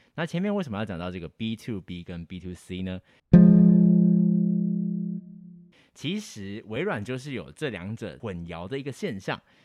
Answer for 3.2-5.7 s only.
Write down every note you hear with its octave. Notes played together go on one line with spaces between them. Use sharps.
F3 G#3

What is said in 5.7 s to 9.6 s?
其实微软就是有这两者混淆的一个现象。